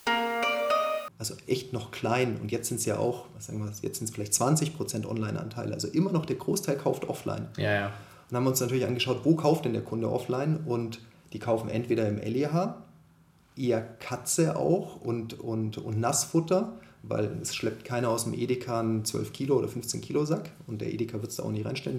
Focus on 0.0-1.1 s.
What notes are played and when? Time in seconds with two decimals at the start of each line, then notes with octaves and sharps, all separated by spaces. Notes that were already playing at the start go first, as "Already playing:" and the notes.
0.07 A#3
0.43 D5
0.70 D#5